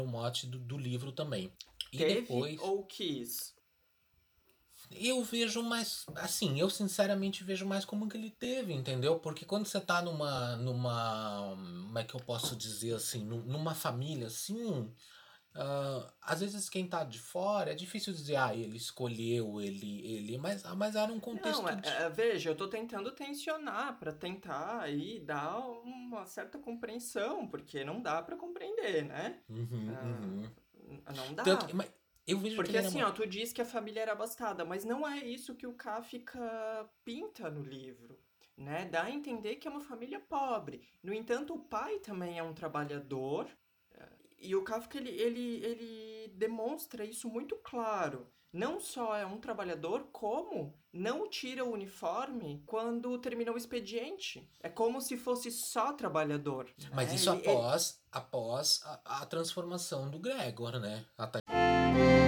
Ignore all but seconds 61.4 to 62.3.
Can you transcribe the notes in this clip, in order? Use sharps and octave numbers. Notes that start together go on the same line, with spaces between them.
D2 C3 F3 C4 F4 A4
G4 C5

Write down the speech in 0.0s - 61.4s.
mote do, do livro também. E Teve depois... ou quis? Eu vejo mais, assim, eu sinceramente vejo mais como que ele teve, entendeu? Porque quando você tá numa, numa, como é que eu posso dizer assim, numa família assim, Uh, às vezes quem tá de fora é difícil dizer, ah, ele escolheu, ele, ele, mas, mas era um contexto. Não, de... é, veja, eu tô tentando tensionar para tentar aí dar uma certa compreensão, porque não dá para compreender, né? Uhum, uh, uhum. Não dá. Tanto, mas eu vejo porque assim, ó, tu diz que a família era abastada, mas não é isso que o Kafka pinta no livro. Né? Dá a entender que é uma família pobre. No entanto, o pai também é um trabalhador e o Kafka, ele, ele, ele demonstra isso muito claro. Não só é um trabalhador, como não tira o uniforme quando termina o expediente. É como se fosse só trabalhador. Mas né? isso ele, após, ele... após a, a, transformação do Gregor, né? Até